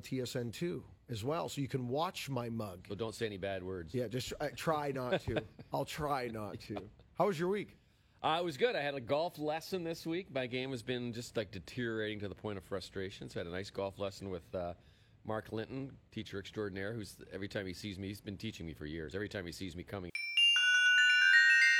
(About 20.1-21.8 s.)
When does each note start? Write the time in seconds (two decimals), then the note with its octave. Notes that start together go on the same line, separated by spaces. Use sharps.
20.15 D7
20.37 F7
20.56 F#6
20.74 F#6
20.86 F#6
20.98 A6
21.10 D7
21.21 G6
21.33 A#6
21.50 E7
21.62 C7